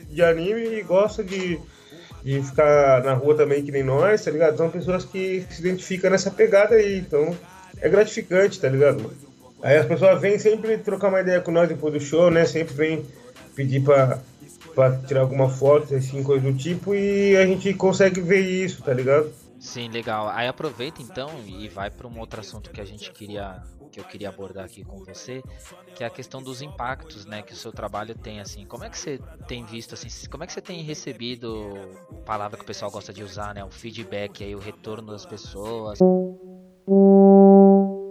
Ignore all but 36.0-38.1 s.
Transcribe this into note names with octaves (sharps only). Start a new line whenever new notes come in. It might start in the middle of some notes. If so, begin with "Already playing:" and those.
Already playing: F#3
G3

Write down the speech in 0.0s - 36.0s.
de anime e gostam de, de ficar na rua também que nem nós, tá ligado? São pessoas que se identificam nessa pegada aí, então é gratificante, tá ligado? Aí as pessoas vêm sempre trocar uma ideia com nós depois do show, né? Sempre vem pedir pra, pra tirar alguma foto, assim, coisa do tipo, e a gente consegue ver isso, tá ligado? Sim, legal. Aí aproveita então e vai para um outro assunto que a gente queria que eu queria abordar aqui com você, que é a questão dos impactos, né, que o seu trabalho tem assim. Como é que você tem visto assim, como é que você tem recebido palavra que o pessoal gosta de usar, né, o feedback aí, o retorno das pessoas,